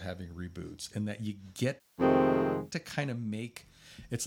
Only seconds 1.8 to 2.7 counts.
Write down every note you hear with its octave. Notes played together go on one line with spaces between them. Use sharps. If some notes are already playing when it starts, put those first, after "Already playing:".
F2 C3 D#3 G#3 A3 C4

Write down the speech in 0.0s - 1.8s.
having reboots and that you get